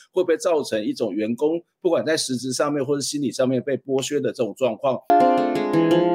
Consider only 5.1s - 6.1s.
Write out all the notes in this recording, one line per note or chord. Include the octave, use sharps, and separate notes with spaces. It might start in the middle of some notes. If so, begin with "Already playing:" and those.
Already playing: D4 F4 G#4
C4
A3
G#3
E3
F3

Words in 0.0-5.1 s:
会不会造成一种员工不管在实质上面或者心理上面被剥削的这种状况？